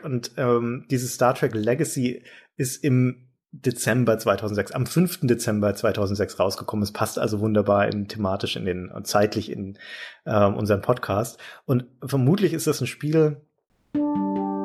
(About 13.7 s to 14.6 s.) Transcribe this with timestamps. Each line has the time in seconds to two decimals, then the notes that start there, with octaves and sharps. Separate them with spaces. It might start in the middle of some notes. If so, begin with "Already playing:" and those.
13.95 D4
14.15 G3
14.36 G4